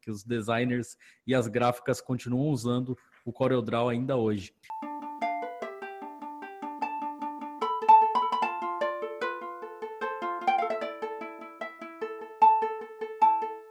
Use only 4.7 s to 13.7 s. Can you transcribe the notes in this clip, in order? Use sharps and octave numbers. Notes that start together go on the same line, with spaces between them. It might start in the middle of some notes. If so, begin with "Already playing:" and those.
Already playing: A5
D4
D4
D4 F5
B4
G4 E5
G4
D4
D4
G4
D4
D4 A5
D4
D4
D4
A4 B5
A4
A5
A4
B5
A4
B5
F4 A5
F4
F4 D5
A4
F4 B4
F4
A4
A4
A4 C5
F4
F4
G5
A4 F5
E5
E4 D5
A4
E4
E4
E4 E5
E4
A4
A4
A4 A5
A4
A4
A4
E4 A5
A4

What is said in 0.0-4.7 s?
Que os designers e as gráficas continuam usando o CorelDRAW ainda hoje.